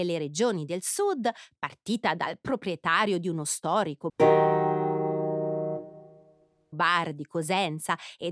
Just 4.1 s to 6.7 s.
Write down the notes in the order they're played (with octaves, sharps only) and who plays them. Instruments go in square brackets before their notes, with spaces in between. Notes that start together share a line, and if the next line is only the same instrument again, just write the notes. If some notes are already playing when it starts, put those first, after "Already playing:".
[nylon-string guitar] D#3 F#3 G4 A#4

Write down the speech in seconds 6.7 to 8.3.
bar di Cosenza e